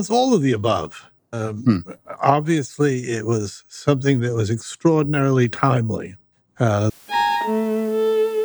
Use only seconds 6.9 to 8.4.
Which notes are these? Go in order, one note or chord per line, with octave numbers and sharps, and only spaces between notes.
G#5 A#5
A3
A4